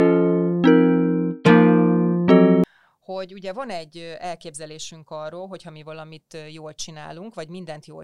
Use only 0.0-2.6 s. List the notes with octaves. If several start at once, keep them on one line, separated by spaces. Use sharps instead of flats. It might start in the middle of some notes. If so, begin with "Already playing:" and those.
Already playing: F3 C#4 F4 A4 D#5
C4 D#4 A#4
F3 A#3 D#4 F4 A#4
F#3 C4 F#4 A4 D#5